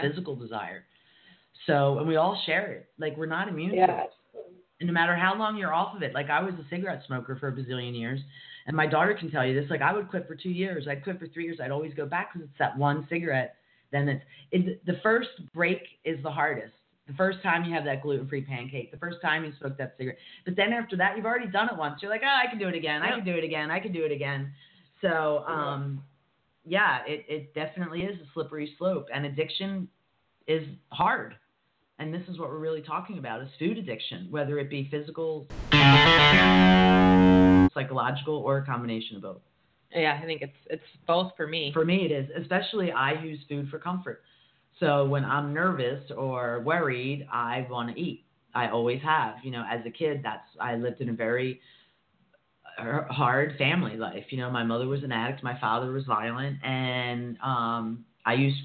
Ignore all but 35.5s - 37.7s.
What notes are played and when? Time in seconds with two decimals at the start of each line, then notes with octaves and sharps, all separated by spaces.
35.73 D3
35.81 C#3
35.93 D3
36.06 E3
36.19 D3
36.33 F#2